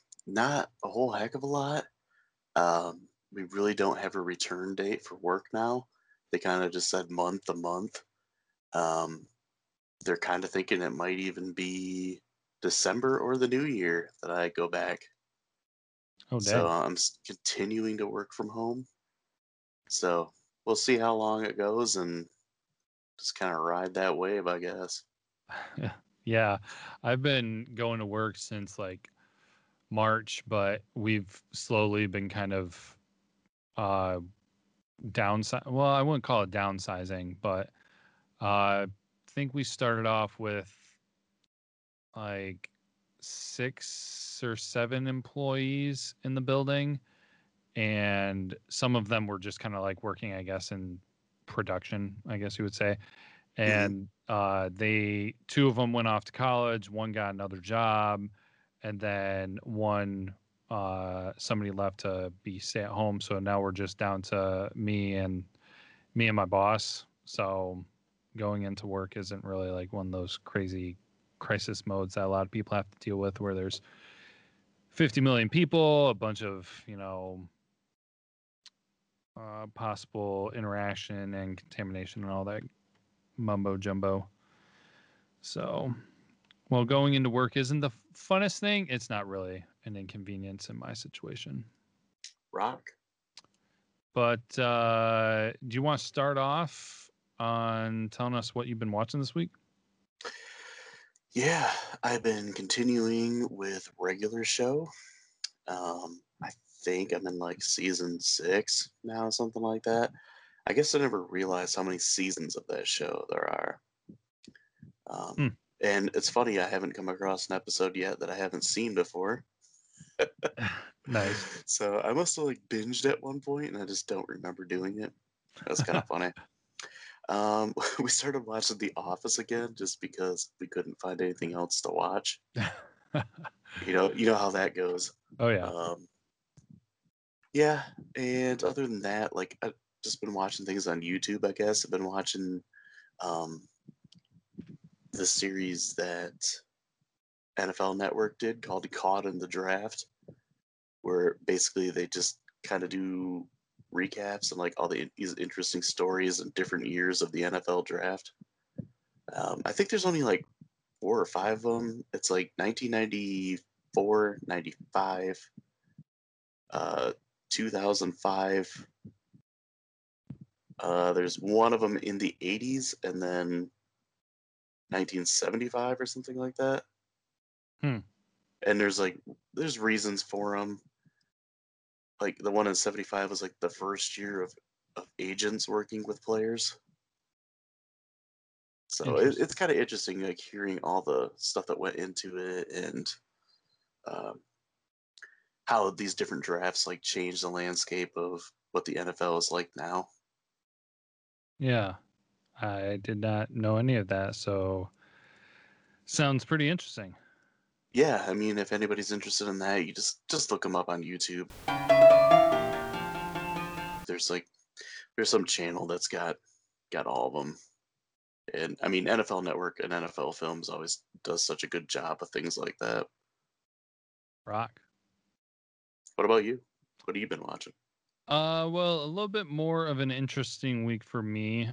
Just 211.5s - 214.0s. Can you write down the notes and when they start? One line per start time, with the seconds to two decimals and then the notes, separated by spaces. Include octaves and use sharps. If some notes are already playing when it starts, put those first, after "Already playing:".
211.68 C#3 G5
211.89 C#3 E5
212.01 E5
212.10 C#3 D5
212.31 E3 F5
212.52 A#2 G4
212.73 A#2
212.93 F3
213.14 F3
213.35 F3
213.56 F3
213.77 F3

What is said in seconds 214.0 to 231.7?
There's like there's some channel that's got got all of them. And I mean, NFL Network and NFL Films always does such a good job of things like that. Rock. What about you? What have you been watching? Uh, well, a little bit more of an interesting week for me.